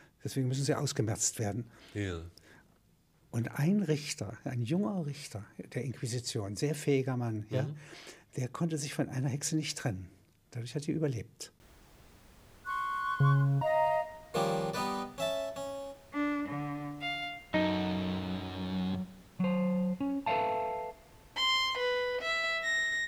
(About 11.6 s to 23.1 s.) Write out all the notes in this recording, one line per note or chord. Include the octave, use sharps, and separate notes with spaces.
C6 C#6 F#6
C#3
D#5 F5 A#5
D#3 F3 G3 A#3 C#4 D4
G3 B3 D#4 B4 D5
C#4 E5 A5
C#4
D4
D3
F5
F#2 F#3 D#4 A4
F#3 C5
C#4
A4 B4 C#5 E5 F5 A5
C6
B4
E5
A#6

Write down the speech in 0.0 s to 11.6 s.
Deswegen müssen sie ausgemerzt werden. Ja. Und ein Richter, ein junger Richter der Inquisition, sehr fähiger Mann, ja, mhm. der konnte sich von einer Hexe nicht trennen. Dadurch hat sie überlebt.